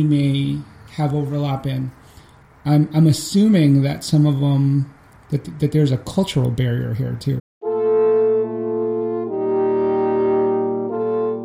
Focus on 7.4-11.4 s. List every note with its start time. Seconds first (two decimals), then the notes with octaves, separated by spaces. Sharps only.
7.64 A#2 A3 F4 A4
8.45 F4 A4
9.26 A#2 G3 D#4 G4
10.90 A#2 G3 F4 A4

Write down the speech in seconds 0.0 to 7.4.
may have overlap in, I'm I'm assuming that some of them that that there's a cultural barrier here too,